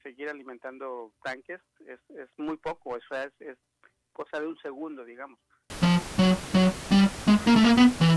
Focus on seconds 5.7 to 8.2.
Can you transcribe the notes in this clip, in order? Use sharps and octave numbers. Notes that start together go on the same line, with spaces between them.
F3
F#3
F#3
G3
G#3
A#3
A3
A#3
B3
E3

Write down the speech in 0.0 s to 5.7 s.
seguir alimentando tanques es, es muy poco, eso es, es cosa de un segundo, digamos,